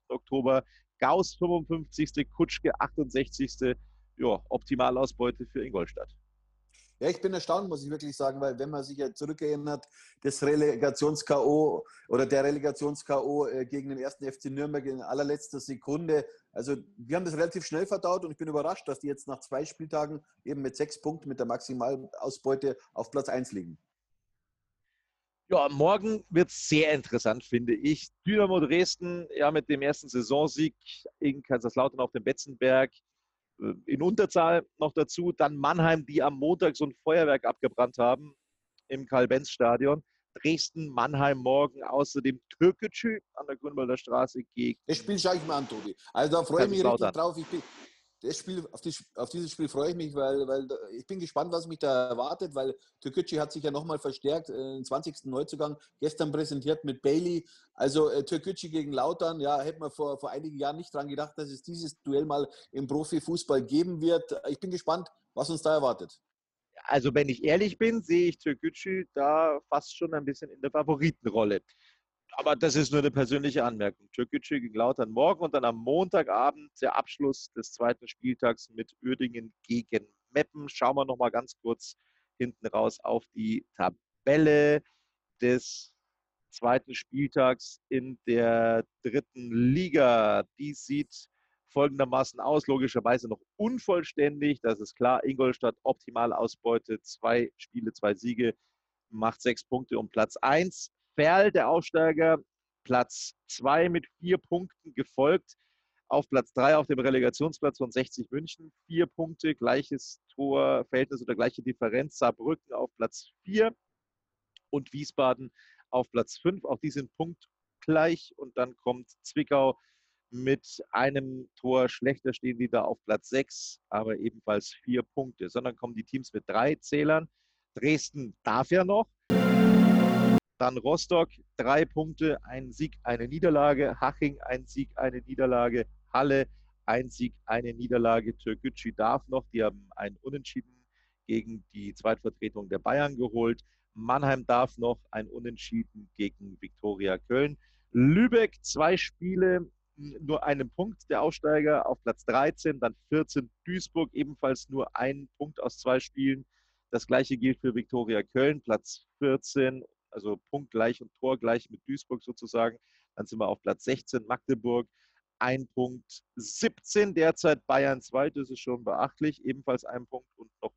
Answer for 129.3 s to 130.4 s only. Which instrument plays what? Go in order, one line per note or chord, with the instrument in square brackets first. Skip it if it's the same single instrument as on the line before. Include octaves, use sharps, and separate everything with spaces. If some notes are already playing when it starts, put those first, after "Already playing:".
Already playing: [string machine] B2 F#3 A3 C4 F5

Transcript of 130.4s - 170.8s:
Dann Rostock, drei Punkte, ein Sieg, eine Niederlage. Haching, ein Sieg, eine Niederlage. Halle, ein Sieg, eine Niederlage. Türkgücü darf noch. Die haben einen Unentschieden gegen die Zweitvertretung der Bayern geholt. Mannheim darf noch ein Unentschieden gegen Viktoria Köln. Lübeck, zwei Spiele, nur einen Punkt der Aufsteiger auf Platz 13, dann 14 Duisburg, ebenfalls nur einen Punkt aus zwei Spielen. Das gleiche gilt für Viktoria Köln, Platz 14, also punktgleich und torgleich mit Duisburg sozusagen. Dann sind wir auf Platz 16 Magdeburg, ein Punkt 17 derzeit Bayern 2, das ist schon beachtlich, ebenfalls ein Punkt und noch